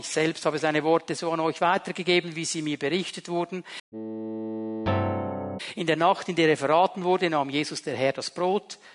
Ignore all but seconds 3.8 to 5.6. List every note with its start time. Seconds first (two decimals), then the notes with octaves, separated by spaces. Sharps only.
3.93 A2
4.86 G2 C3 F#3 A4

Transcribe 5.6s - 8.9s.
In der Nacht, in der er verraten wurde, nahm Jesus der Herr das Brot,